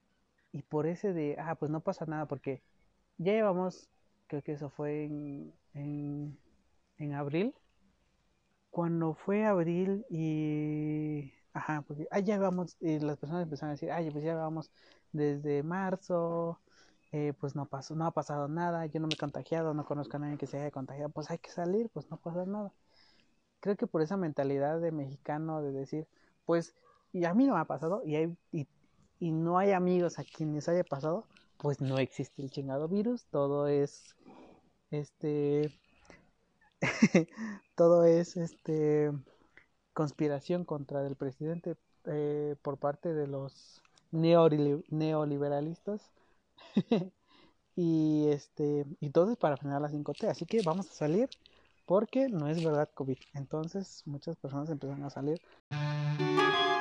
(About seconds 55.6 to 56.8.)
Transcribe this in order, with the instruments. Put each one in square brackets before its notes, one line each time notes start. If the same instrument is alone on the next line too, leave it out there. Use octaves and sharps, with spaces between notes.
[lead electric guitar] D3
[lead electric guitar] D4 [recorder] F#4
[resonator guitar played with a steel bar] G4 G#4 [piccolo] G#5
[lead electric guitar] F5 [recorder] C6